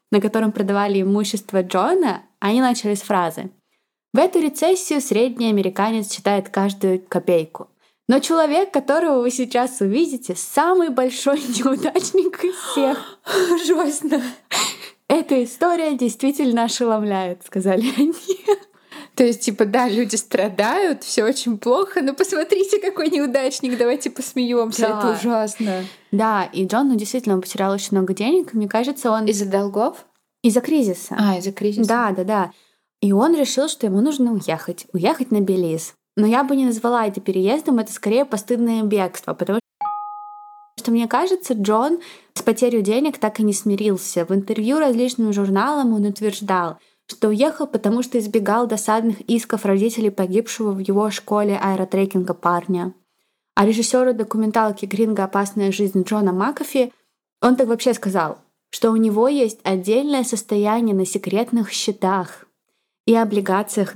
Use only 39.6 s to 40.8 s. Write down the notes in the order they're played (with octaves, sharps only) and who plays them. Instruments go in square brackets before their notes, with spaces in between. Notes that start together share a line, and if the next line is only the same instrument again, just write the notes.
[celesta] G#5 D#6